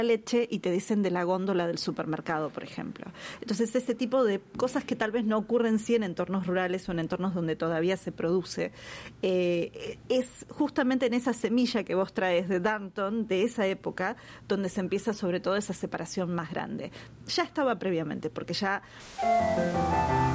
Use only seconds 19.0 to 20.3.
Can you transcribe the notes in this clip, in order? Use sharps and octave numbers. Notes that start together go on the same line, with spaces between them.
G5
A3 F5
F2 E5
F3 C5
E2 G5
C2 A5
C3 A5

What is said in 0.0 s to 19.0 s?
leche y te dicen de la góndola del supermercado, por ejemplo. Entonces, ese tipo de cosas que tal vez no ocurren sí en entornos rurales o en entornos donde todavía se produce, eh, es justamente en esa semilla que vos traes de Danton, de esa época, donde se empieza sobre todo esa separación más grande. Ya estaba previamente, porque ya